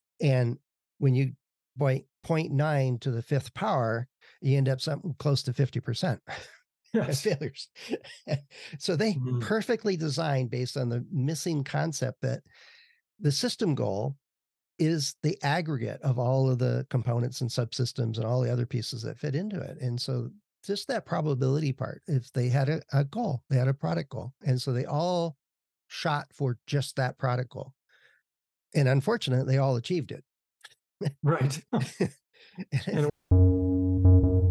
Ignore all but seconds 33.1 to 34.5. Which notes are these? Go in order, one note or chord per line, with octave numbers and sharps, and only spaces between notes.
F#2
F#2
F#2